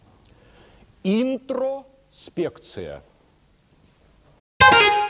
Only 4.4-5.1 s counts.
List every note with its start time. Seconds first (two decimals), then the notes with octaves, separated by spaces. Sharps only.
4.61 C5 G#5
4.73 A#4
4.81 G#4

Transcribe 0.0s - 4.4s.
интроспекция.